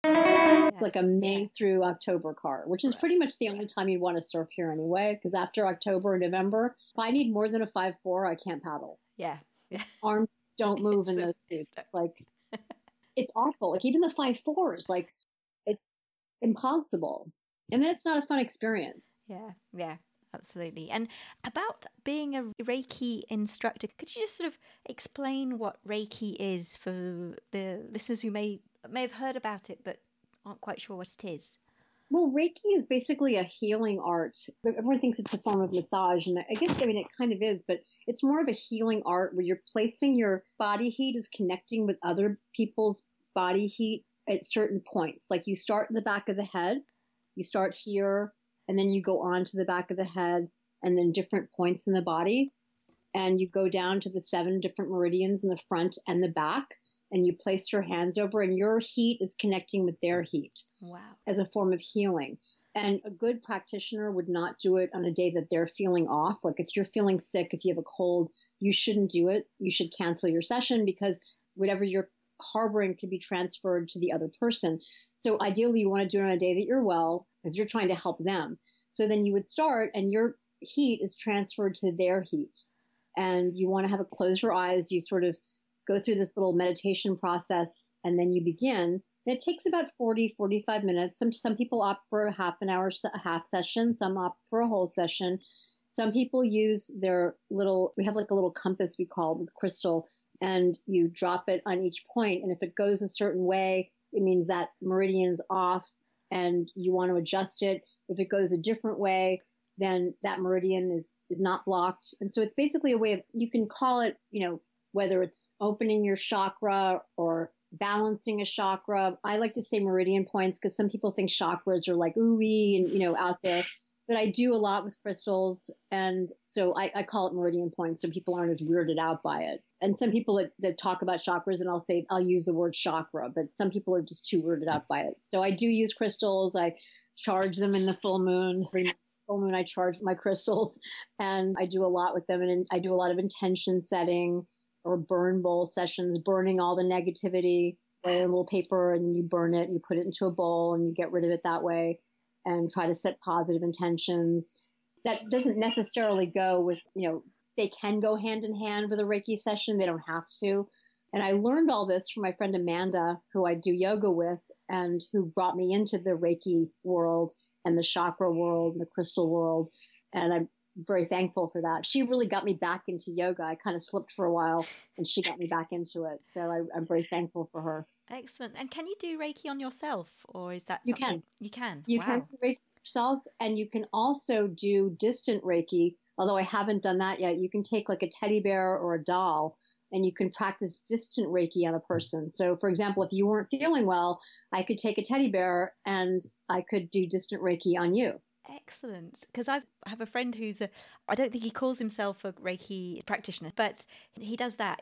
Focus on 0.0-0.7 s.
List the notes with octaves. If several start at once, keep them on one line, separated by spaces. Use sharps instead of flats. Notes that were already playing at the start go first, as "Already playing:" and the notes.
D#4
E4
F#4
E4
D#4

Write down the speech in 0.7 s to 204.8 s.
It's like a May yeah. through October car, which is right. pretty much the only time you'd want to surf here anyway. Because after October and November, if I need more than a five four, I can't paddle. Yeah, yeah. arms don't move in those suits. Like it's awful. Like even the five fours, like it's impossible. And then it's not a fun experience. Yeah, yeah, absolutely. And about being a Reiki instructor, could you just sort of explain what Reiki is for the listeners who may may have heard about it but aren't quite sure what it is? Well, Reiki is basically a healing art. Everyone thinks it's a form of massage, and I guess I mean it kind of is, but it's more of a healing art where you're placing your body heat is connecting with other people's body heat at certain points. Like you start in the back of the head, you start here, and then you go on to the back of the head, and then different points in the body, and you go down to the seven different meridians in the front and the back and you place your hands over and your heat is connecting with their heat. Wow. As a form of healing. And a good practitioner would not do it on a day that they're feeling off. Like if you're feeling sick, if you have a cold, you shouldn't do it. You should cancel your session because whatever you're harboring can be transferred to the other person. So ideally you want to do it on a day that you're well because you're trying to help them. So then you would start and your heat is transferred to their heat. And you want to have a close your eyes. You sort of go through this little meditation process and then you begin. It takes about 40, 45 minutes. Some, some people opt for a half an hour, a half session. Some opt for a whole session. Some people use their little, we have like a little compass we call with crystal and you drop it on each point. And if it goes a certain way, it means that meridian's off and you want to adjust it. If it goes a different way, then that meridian is, is not blocked. And so it's basically a way of, you can call it, you know, whether it's opening your chakra or balancing a chakra. I like to say meridian points because some people think chakras are like ooey and, you know, out there. But I do a lot with crystals. And so I, I call it meridian points so people aren't as weirded out by it. And some people that, that talk about chakras and I'll say, I'll use the word chakra, but some people are just too weirded out by it. So I do use crystals. I charge them in the full moon full moon, I charge my crystals and I do a lot with them. And I do a lot of intention setting or burn bowl sessions, burning all the negativity in a little paper and you burn it and you put it into a bowl and you get rid of it that way and try to set positive intentions. That doesn't necessarily go with, you know, they can go hand in hand with a Reiki session. They don't have to. And I learned all this from my friend Amanda, who I do yoga with and who brought me into the Reiki world and the chakra world and the crystal world. And I'm very thankful for that. She really got me back into yoga. I kind of slipped for a while and she got me back into it. So I, am very thankful for her. Excellent. And can you do Reiki on yourself or is that You can. You can. You wow. can Reiki yourself and you can also do distant Reiki. Although I haven't done that yet, you can take like a teddy bear or a doll and you can practice distant Reiki on a person. So, for example, if you weren't feeling well, I could take a teddy bear and I could do distant Reiki on you. Excellent. Because I have a friend who's a, I don't think he calls himself a Reiki practitioner, but he does that.